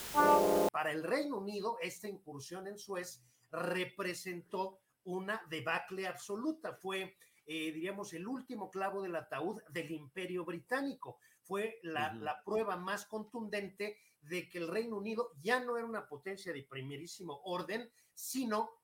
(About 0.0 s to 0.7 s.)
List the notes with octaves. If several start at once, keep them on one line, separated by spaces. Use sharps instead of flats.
G2 F3 G#3 D4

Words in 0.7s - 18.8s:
para el Reino Unido, esta incursión en Suez representó una debacle absoluta. Fue diríamos, el último clavo del ataúd del imperio británico. Fue la, la, prueba más contundente de que el Reino Unido ya no era una potencia de primerísimo orden, sino